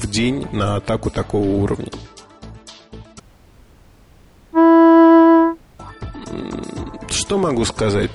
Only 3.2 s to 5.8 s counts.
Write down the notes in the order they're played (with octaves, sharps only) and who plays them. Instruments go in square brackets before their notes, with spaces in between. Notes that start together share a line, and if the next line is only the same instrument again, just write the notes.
[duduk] E4